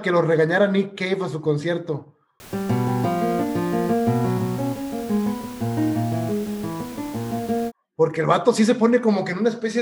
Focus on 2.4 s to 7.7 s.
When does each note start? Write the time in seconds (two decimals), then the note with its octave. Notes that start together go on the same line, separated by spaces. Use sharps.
2.53 G3
2.69 B2
2.87 G3
3.04 F3
3.21 A#3
3.39 D4
3.55 F3
3.72 A#3
3.89 A#3
4.07 B2
4.24 F#3
4.41 B2
4.58 C#4
4.76 C#4
4.92 A#3
5.09 G#3
5.26 B3
5.43 B3
5.60 A#2
5.77 D#4
5.95 A#2
6.12 E3
6.28 G#3
6.46 G#3
6.63 E3
6.80 B3
6.97 D4
7.14 A#2
7.31 A#3
7.49 A#3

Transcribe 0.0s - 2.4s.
que lo regañara Nick Cave a su concierto.